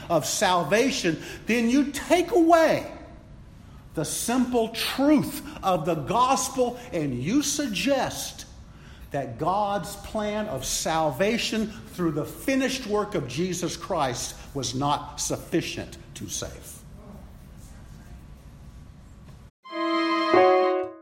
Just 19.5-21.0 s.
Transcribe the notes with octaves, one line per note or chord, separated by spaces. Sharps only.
E4 D#5 C6
F#4 C#5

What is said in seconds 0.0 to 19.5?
of salvation, then you take away the simple truth of the gospel and you suggest that God's plan of salvation through the finished work of Jesus Christ was not sufficient to save.